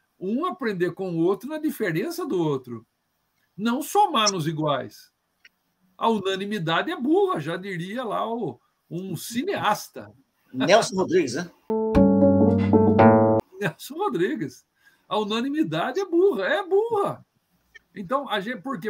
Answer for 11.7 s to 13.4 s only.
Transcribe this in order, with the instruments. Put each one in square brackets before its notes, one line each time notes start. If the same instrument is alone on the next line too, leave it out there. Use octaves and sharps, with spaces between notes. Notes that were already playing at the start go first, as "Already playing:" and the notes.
Already playing: [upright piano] A3
[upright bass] G2 [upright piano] C#4
[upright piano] C#4
A3
A#3
A3
A3
[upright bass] A2 [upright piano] A#3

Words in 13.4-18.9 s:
Nelson Rodrigues. A unanimidade é burra, é burra. Então, a gente, por quê?